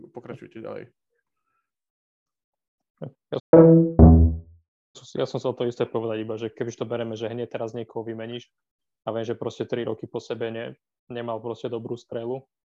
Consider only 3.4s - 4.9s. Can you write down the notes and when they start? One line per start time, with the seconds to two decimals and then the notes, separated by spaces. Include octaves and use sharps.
3.53 E3
3.99 E2